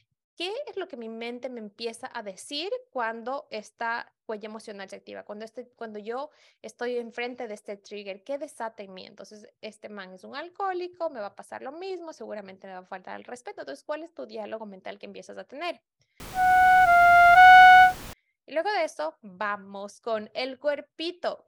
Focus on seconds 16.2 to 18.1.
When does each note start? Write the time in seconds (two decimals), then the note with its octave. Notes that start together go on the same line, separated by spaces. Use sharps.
16.35 F#5
16.86 F5
17.36 F#5